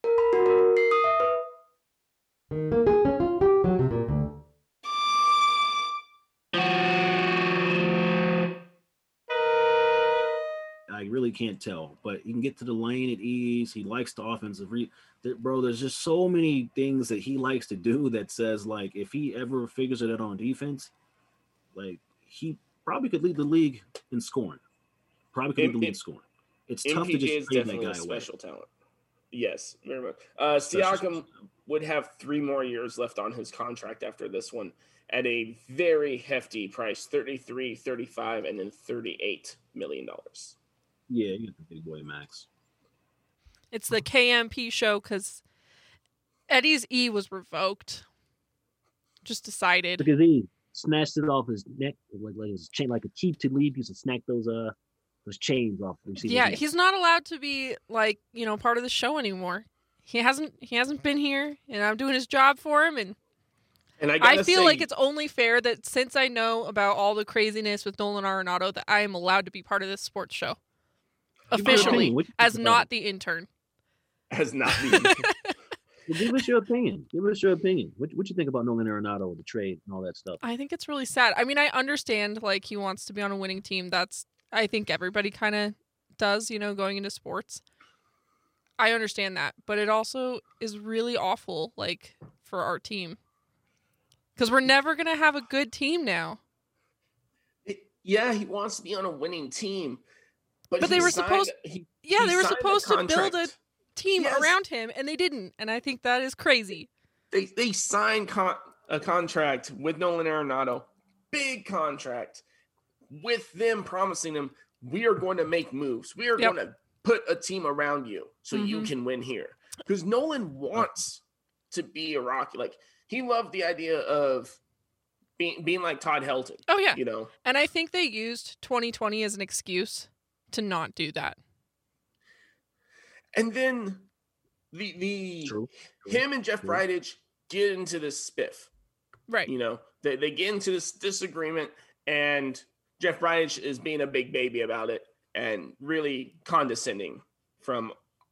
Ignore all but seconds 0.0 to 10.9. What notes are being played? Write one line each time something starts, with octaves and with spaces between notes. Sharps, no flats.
A#4
B5
F#4
A#4
A#4
C7
D#6
E5
B4
D#3
A#3
G#4
C#4
F4
G4
F#3
C3
A#2
D2
D6
F3 F#4
A#4 B4 D#5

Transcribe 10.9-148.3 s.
I really can't tell. But he can get to the lane at ease. He likes the offensive re- bro. There's just so many things that he likes to do that says like if he ever figures it out on defense, like he probably could lead the league in scoring. Probably could lead the league in scoring. It's MPJ tough to just trade that guy special away. talent. Yes, very much. Uh, Siakam would have three more years left on his contract after this one at a very hefty price 33 35 and then 38 million dollars yeah you got the big boy max it's the kmp show because eddie's e was revoked just decided because he snatched it off his neck like, like his chain like a chief to leave used to snack those uh those chains off yeah he's not allowed to be like you know part of the show anymore he hasn't he hasn't been here and i'm doing his job for him and and I, I feel say, like it's only fair that since I know about all the craziness with Nolan Arenado, that I am allowed to be part of this sports show officially, as not the intern. As not the intern. give us your opinion. Give us your opinion. What what you think about Nolan Arenado, and the trade, and all that stuff? I think it's really sad. I mean, I understand like he wants to be on a winning team. That's I think everybody kind of does, you know, going into sports. I understand that, but it also is really awful, like for our team because we're never going to have a good team now. It, yeah, he wants to be on a winning team, but, but they were signed, supposed. He, yeah, he they were supposed to build a team yes. around him, and they didn't. And I think that is crazy. They they signed con- a contract with Nolan Arenado, big contract, with them promising him we are going to make moves. We are yep. going to put a team around you so mm-hmm. you can win here. Because Nolan wants to be a Rocky. Like he loved the idea of being being like Todd Helton. Oh yeah, you know. And I think they used 2020 as an excuse to not do that. And then the the True. True. him and Jeff Bridich get into this spiff. Right. You know, they, they get into this disagreement and Jeff Bridich is being a big baby about it and really condescending from